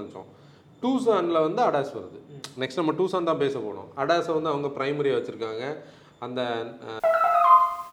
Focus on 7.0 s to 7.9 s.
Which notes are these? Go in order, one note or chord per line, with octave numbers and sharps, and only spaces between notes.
E5
E6
F5
D#6
C6